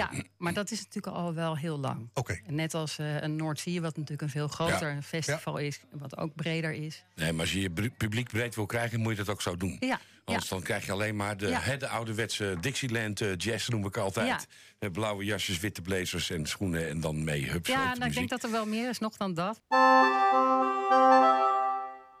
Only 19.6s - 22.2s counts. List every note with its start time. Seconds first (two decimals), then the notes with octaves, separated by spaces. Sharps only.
19.72 C4 A5
20.02 G4
20.32 C4
20.61 G4
20.91 C4 G5
21.11 A5
21.20 G4 E5